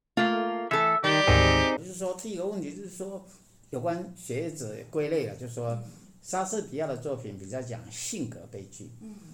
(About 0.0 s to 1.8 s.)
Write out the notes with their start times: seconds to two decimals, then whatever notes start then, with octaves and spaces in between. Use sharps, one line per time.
0.17 A3 A#3 F4
0.71 E3 A4 E5
1.04 D#3 G3 G4
1.27 D2 G#2 D#3 C4 D#4 G#4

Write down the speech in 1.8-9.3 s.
就是说，第一个问题就是说，有关学者归类了，就是说。莎士比亚的作品比较讲性格悲剧，嗯，